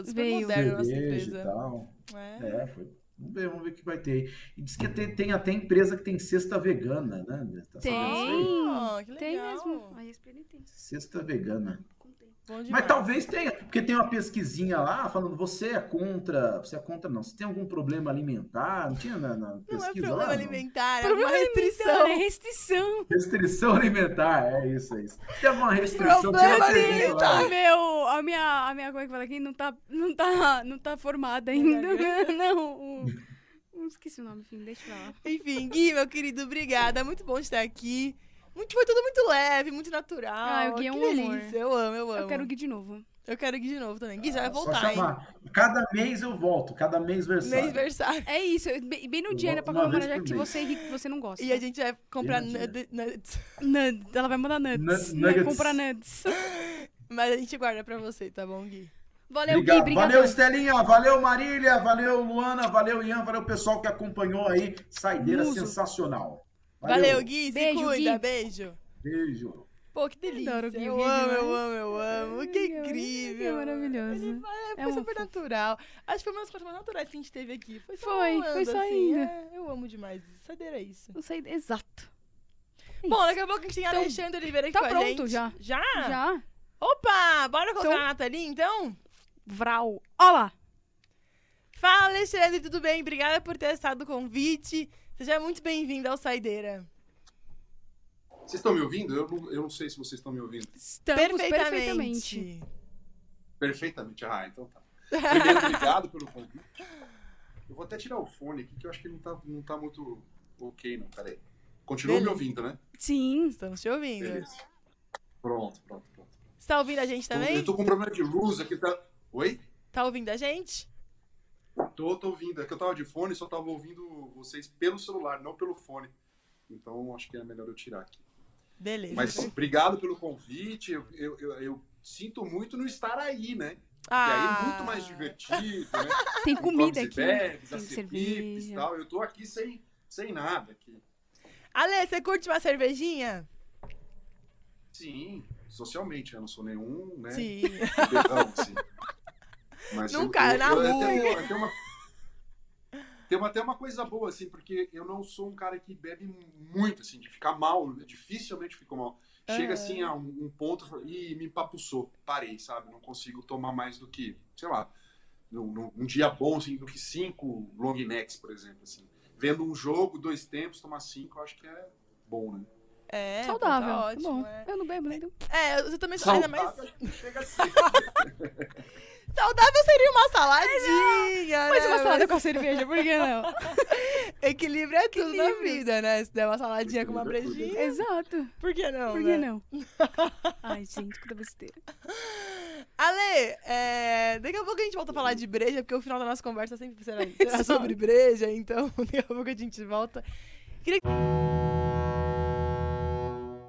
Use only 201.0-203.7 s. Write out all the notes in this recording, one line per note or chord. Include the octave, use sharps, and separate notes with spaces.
E1 D#2 B2 D#3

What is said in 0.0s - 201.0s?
super Veio. moderno a nossa Cerveja e empresa. tal. É. É, foi. Vamos ver, vamos ver o que vai ter aí. E diz que tem, tem até empresa que tem cesta vegana, né? Tá sabendo disso aí? Tem. Oh, que legal. Tem mesmo. Aí tem. Cesta vegana. Mas talvez tenha, porque tem uma pesquisinha lá falando você é contra, você é contra não, você tem algum problema alimentar? Não tinha na, na Não é pesquisa problema lá? não? alimentar, é Problema uma restrição. É restrição. Restrição alimentar, é isso, é isso. Se tem alguma restrição, Problema alimentar. lá. Meu, a minha, a minha, como é que fala aqui? Não tá, não tá, não tá formada ainda. Não, o, o- esqueci o nome, enfim, deixa pra lá. Enfim, Gui, meu querido, obrigada. Muito bom estar aqui. Muito, foi tudo muito leve, muito natural. Ah, o Gui é que um amor. delícia. Eu amo, eu amo. Eu quero o Gui de novo. Eu quero o Gui de novo também. Gui, já vai Só voltar, hein? chamar. Cada mês eu volto, cada mês versátil. Mês versário. É isso, bem bem no Eu dia era volto pra comemorar já que mês. você é rico, você não gosta. E a gente vai comprar Bem no nud- nuts. Nuts, ela vai mandar nuts. Nu- Vai nuggets. comprar nuts. Mas a gente guarda pra você, tá bom, Gui? Valeu, Gui, Obrigado. obrigado. Valeu, Estelinha. Valeu, Marília. Valeu, Luana. Valeu, Ian. Valeu, pessoal que acompanhou aí. Saideira Muso. sensacional. Valeu, Gui. Se Beijo, cuida. Gui. Beijo. Beijo. Pô, que delícia. Adoro o Gui, eu Gui é amo, eu amo, eu amo. Que Ai, que incrível. maravilhoso. Ele É foi um super fofo. natural. Acho que foi uma das coisas mais naturais que a gente teve aqui. Foi só Foi, rolando, foi só assim. indo. É, eu amo demais. Saideira é isso. Não sei, exato. Bom, daqui a pouco a gente tem Então, Alexandre Oliveira aqui tá com a pronto gente. já. Já? Já? Opa, bora colocar Então- a Nathalie, então? Vral. Olá. Fala, Alexandre, tudo bem? Obrigada por ter acessado o convite. Seja muito bem-vindo ao Saideira. Vocês estão me ouvindo? Eu não, eu não sei se vocês estão me ouvindo. Estamos Perfeitamente. perfeitamente. Perfeitamente. Ah, então tá. Primeiro, obrigado pelo convite. Eu vou até tirar o fone aqui, que eu acho que não tá, não tá muito ok, não. Peraí. Continua me Beleza. ouvindo, né? Sim. Estamos te ouvindo. Beleza. Pronto, pronto, pronto. Você tá ouvindo a gente também? Eu tô com um problema de luz aqui. Tá... Oi? Tá ouvindo a gente? Tô, tô ouvindo. É que eu tava de fone só tava ouvindo vocês pelo celular, não pelo fone. Então acho que é melhor eu tirar aqui. Beleza. Mas obrigado pelo convite. Eu, eu, eu, eu sinto muito não estar aí, né? Ah. E aí é muito mais divertido, né? Tem comida aqui. bebes, Tem equipes e cerveja. tal. Eu tô aqui sem, sem nada aqui. Ale, você curte uma cervejinha? Sim, socialmente, eu não sou nenhum, né? Sim. Bebão, assim. Mas Nunca, eu, na eu, eu, rua. eu tenho uma, tem até uma coisa boa, assim, porque eu não sou um cara que bebe muito, assim, de ficar mal, dificilmente fico mal. Chega, assim, a um, um ponto e me empapuçou, parei, sabe? Não consigo tomar mais do que, sei lá, num, um dia bom, assim, do que cinco long necks, por exemplo, assim. Vendo um jogo, dois tempos, tomar cinco, eu acho que é bom, né? É, Saudável. Tá tá ótimo, bom. é. Eu não bebo, né? Então. É, você também ainda mais. Saudável, acho que chega assim. Saudável seria uma saladinha, Mas né? uma salada com a cerveja, por que não? Equilíbrio é tudo na Equilíbrio. vida, né? Se der uma saladinha com uma é brejinha, Exato. por que não, Por né? que não? Ai, gente, que besteira. Ale, é, daqui a pouco a gente volta a falar de breja, porque o final da nossa conversa sempre será, será sobre breja, então daqui a pouco a gente volta. Queria